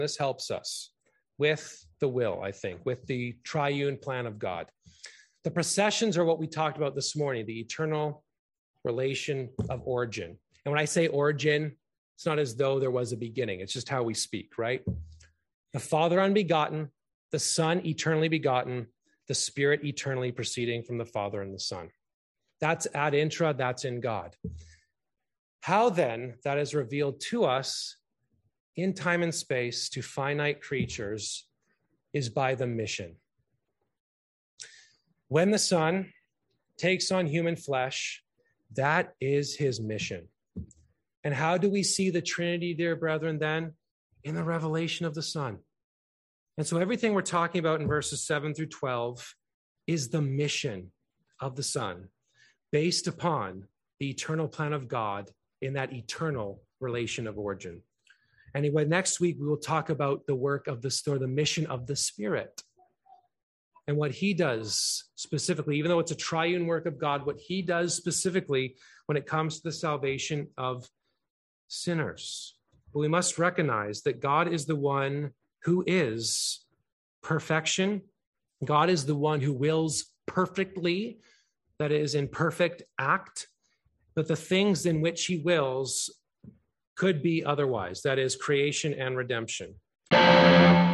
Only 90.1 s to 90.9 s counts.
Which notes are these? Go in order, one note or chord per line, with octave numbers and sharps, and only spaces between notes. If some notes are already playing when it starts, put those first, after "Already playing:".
F2 C5 D5 A5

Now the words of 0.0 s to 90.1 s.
this helps us with the will, I think, with the triune plan of God. The processions are what we talked about this morning, the eternal relation of origin. And when I say origin, it's not as though there was a beginning, it's just how we speak, right? The Father unbegotten, the Son eternally begotten, the Spirit eternally proceeding from the Father and the Son. That's ad intra, that's in God. How then that is revealed to us in time and space to finite creatures is by the mission. When the Son takes on human flesh, that is his mission. And how do we see the Trinity, dear brethren, then? In the revelation of the Son. And so everything we're talking about in verses 7 through 12 is the mission of the Son based upon the eternal plan of God in that eternal relation of origin. Anyway, next week we will talk about the work of the store, the mission of the Spirit, and what He does specifically, even though it's a triune work of God, what He does specifically when it comes to the salvation of sinners. But we must recognize that God is the one who is perfection, God is the one who wills perfectly, that is, in perfect act, but the things in which he wills could be otherwise, that is, creation and redemption.